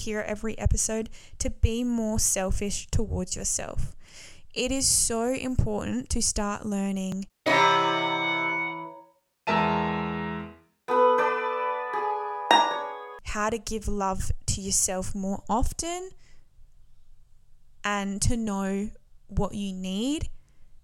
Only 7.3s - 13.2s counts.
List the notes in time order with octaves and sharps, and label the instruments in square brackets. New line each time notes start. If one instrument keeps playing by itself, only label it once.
[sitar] C3 D#5 [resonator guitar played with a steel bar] E3 E4 [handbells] C#5 A#5 [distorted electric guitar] F#5
[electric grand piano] E2 G#3 A#4 E5 A5 D#7
[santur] B3 A4 B4
B4 D5 A5
G#4
[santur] D4 [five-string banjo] A#5
[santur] C#5